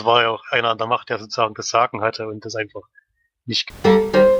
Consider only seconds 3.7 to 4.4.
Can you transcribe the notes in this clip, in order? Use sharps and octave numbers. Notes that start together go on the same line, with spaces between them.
G3 A#3 A4
D#3 G3 C5